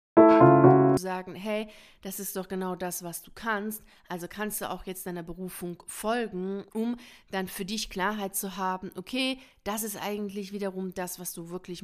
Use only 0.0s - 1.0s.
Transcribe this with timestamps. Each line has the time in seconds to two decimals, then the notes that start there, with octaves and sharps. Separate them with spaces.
0.17 A3 E4
0.40 C#3 F4
0.64 C#3 F#4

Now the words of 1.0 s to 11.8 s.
sagen, hey, das ist doch genau das, was du kannst, also kannst du auch jetzt deiner Berufung folgen, um dann für dich Klarheit zu haben, okay, das ist eigentlich wiederum das, was du wirklich